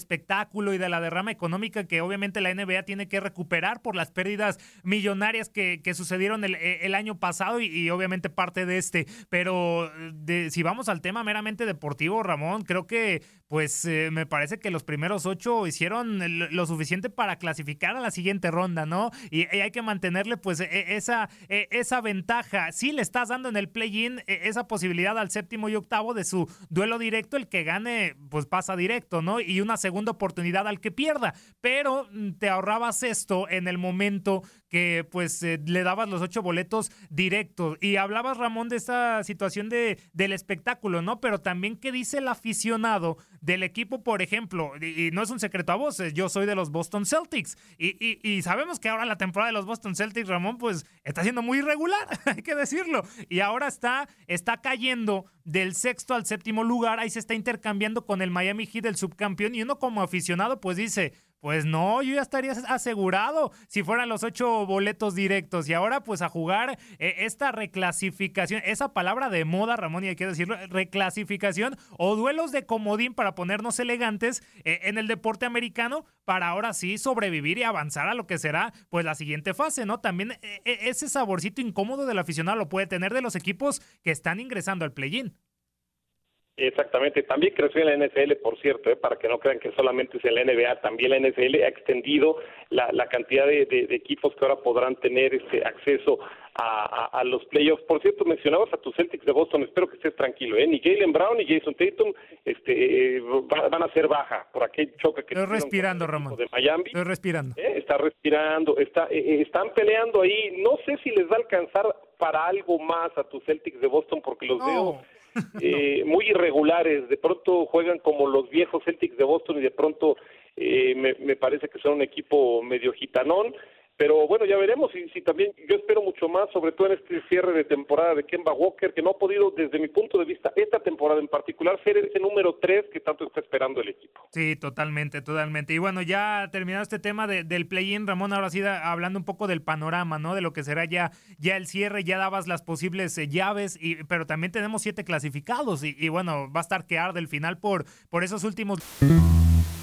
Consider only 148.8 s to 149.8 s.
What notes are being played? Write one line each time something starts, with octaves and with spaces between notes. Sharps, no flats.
C#3
E3
E2